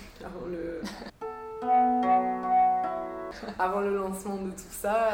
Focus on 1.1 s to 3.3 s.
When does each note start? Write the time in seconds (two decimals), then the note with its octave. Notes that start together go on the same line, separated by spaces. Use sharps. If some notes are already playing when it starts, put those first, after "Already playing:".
1.21 A4
1.62 B3
2.03 F#3
2.43 F#4
2.83 E4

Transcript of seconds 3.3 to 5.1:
avant le lancement de tout ça.